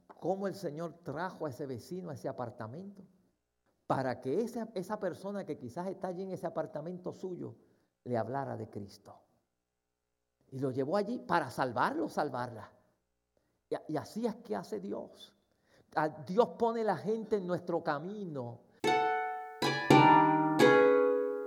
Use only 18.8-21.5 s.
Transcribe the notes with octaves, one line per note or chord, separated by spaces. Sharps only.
A4 F#5
D5 G#5 B5
D#3 G3 D4 A#4
C#4 G#4 B4 D#5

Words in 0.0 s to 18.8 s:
Cómo el Señor trajo a ese vecino a ese apartamento para que esa, esa persona que quizás está allí en ese apartamento suyo le hablara de Cristo. Y lo llevó allí para salvarlo, salvarla. Y, así es que hace Dios. Dios pone la gente en nuestro camino